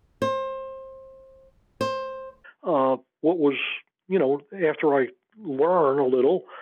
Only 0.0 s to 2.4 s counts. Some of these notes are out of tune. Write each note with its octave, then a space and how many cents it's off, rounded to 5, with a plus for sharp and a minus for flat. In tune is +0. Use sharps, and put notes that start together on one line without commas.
C5 +25
C5 +15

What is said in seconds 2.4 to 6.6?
uh, what was you know after I learn a little,